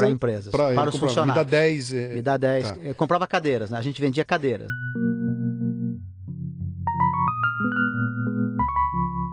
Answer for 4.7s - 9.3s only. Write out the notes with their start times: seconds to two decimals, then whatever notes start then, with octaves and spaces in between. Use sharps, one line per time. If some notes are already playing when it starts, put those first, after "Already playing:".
Already playing: B2 F#6
4.95 F#3 A#3
5.28 B2
5.61 F#3 A#3
5.95 F#2
6.28 C#3 F3
6.61 F#2
6.87 A#5
6.94 C#3 F3
7.00 B5
7.14 C#6
7.27 A#2 D#6
7.43 F6
7.60 G#3 B3
7.72 F#6
7.76 F6
7.94 A#2
8.26 G#3 B3
8.59 C#2 B5
8.69 C#6
8.76 B5
8.93 C#3 F3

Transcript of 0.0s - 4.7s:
Para empresas, pra, para os funcionários. Me dá 10. É, me dá 10. Tá. Comprava cadeiras, né? a gente vendia cadeiras.